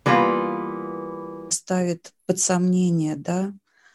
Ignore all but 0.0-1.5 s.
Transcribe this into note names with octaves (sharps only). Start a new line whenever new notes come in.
E3 G3 A#3 B3 F4